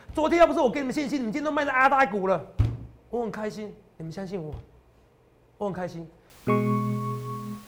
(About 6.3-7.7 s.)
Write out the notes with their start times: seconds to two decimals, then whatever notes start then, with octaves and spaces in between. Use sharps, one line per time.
6.47 B2 G#3 C#6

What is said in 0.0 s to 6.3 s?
昨天要不是我给你们信心，你们今天都卖在阿呆股了。我很开心，你们相信我，我很开心。